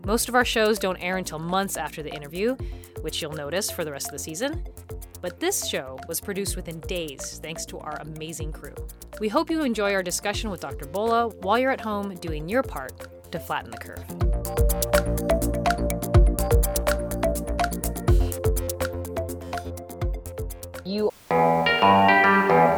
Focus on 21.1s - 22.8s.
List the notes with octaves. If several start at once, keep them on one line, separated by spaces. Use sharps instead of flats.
E2
A#4
G2
G4
G3
E2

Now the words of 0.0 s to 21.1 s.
Most of our shows don't air until months after the interview, which you'll notice for the rest of the season. But this show was produced within days thanks to our amazing crew. We hope you enjoy our discussion with Dr. Bolla while you're at home doing your part to flatten the curve. You